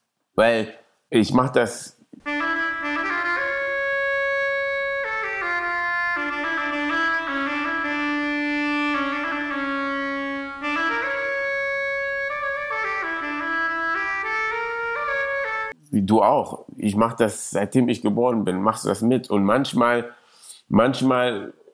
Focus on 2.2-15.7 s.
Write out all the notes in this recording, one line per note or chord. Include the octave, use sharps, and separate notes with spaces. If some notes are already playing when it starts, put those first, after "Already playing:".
D4
E4
E4
D4
E4
G4
F4
F4
C#5
A4
G4
F4
F4
D4
D4
E4
D4
D4
E4
E4
C#4
D4
E4
D4
C#4
D4
E4
D4
C#4
D4
E4
A#4
C#5
D5
C#5
D5
A4
G4
E4
D4
E4
E4
G4
A4
A#4
D5
C#5
C#5
A4